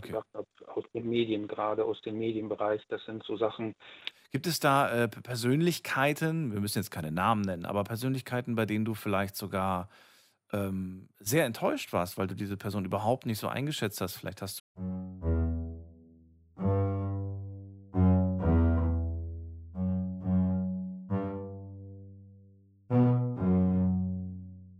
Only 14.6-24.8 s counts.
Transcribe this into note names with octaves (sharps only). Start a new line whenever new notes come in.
F#2
E2
G2
F#2
E2
F#2
F#2
G2
B2
F#2